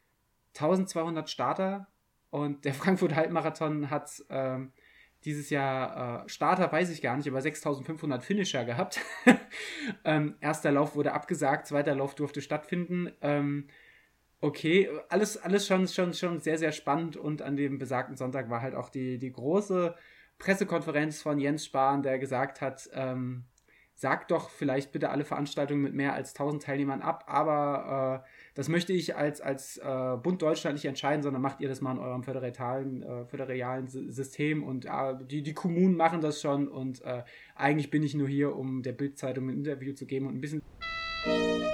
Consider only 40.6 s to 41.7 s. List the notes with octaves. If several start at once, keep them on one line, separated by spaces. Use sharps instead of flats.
E5
A#1 A#4 D#5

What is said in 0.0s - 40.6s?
1200 Starter und der Frankfurt-Halbmarathon hat ähm, dieses Jahr äh, Starter, weiß ich gar nicht, aber 6500 Finisher gehabt. ähm, erster Lauf wurde abgesagt, zweiter Lauf durfte stattfinden. Ähm, okay, alles, alles schon, schon, schon sehr, sehr spannend und an dem besagten Sonntag war halt auch die, die große Pressekonferenz von Jens Spahn, der gesagt hat, ähm, sagt doch vielleicht bitte alle Veranstaltungen mit mehr als 1000 Teilnehmern ab, aber äh, das möchte ich als, als äh, Bund Deutschland nicht entscheiden, sondern macht ihr das mal in eurem föderalen, äh, föderalen System und äh, die, die Kommunen machen das schon und äh, eigentlich bin ich nur hier, um der Bildzeitung ein Interview zu geben und ein bisschen